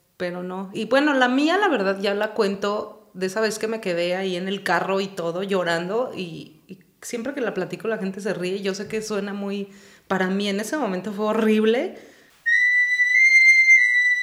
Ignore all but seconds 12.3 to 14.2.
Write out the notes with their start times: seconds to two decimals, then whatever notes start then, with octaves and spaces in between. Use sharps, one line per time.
12.46 A#6
12.52 B6
13.15 C7
13.77 B6